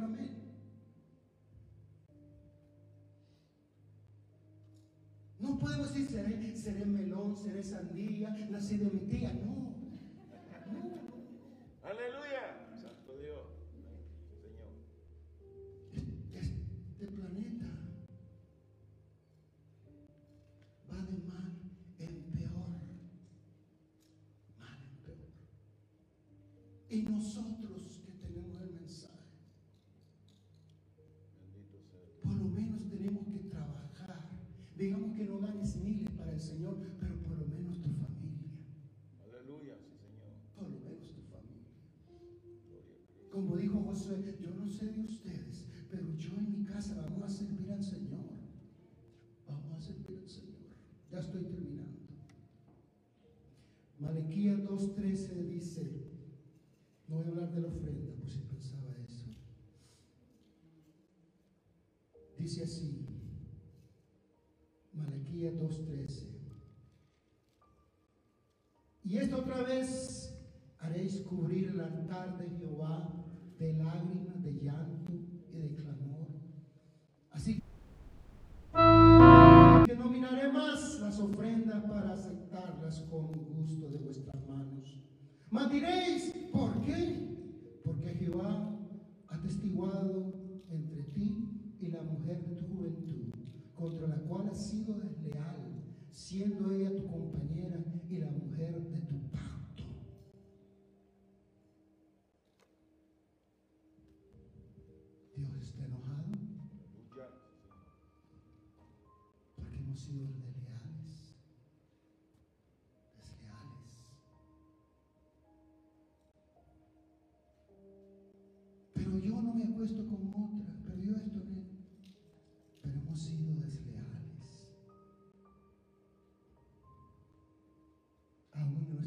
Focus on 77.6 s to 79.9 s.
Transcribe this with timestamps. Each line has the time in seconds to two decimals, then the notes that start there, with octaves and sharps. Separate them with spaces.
78.77 A1 E4 E5
79.20 C#3 E3 B3 F4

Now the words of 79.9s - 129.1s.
que no miraré más las ofrendas para aceptarlas con gusto de vuestras manos. Mas diréis, ¿por qué? Porque Jehová ha testiguado entre ti y la mujer de tu juventud, contra la cual has sido desleal siendo ella tu compañera y la mujer de tu pacto. Dios está enojado porque hemos sido desleales, desleales. Pero yo no me acuesto con otra, pero yo esto